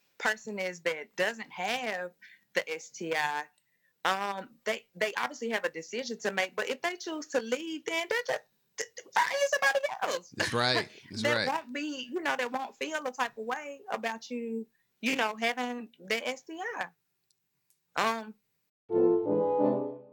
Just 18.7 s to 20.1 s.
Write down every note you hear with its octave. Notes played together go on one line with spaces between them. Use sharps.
A2 F3 B3 F4 A4
A2 E3 G#3 D4 G#4 B4
C3 G#3 D4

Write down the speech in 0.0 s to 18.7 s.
person is that doesn't have the STI, um, they they obviously have a decision to make. But if they choose to leave, then they're just find somebody else. That's right. That's that right. won't be, you know, that won't feel a type of way about you, you know, having the STI. Um,